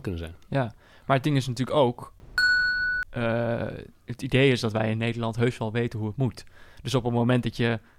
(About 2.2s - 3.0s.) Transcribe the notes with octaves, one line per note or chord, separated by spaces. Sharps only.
F#6